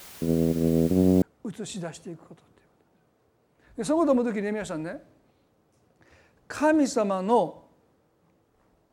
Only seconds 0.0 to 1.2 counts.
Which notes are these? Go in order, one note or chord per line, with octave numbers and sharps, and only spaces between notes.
E2
E2
F#2